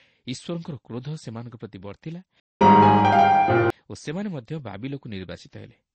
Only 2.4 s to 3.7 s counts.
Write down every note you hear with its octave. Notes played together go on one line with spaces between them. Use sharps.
G#1 G#2 G3 A#5
G#5
G5
F5
G5
A#2 F3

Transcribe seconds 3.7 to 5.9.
ଓ ସେମାନେ ମଧ୍ୟ ବାବିଲକୁ ନିର୍ବାସିତ ହେଲେ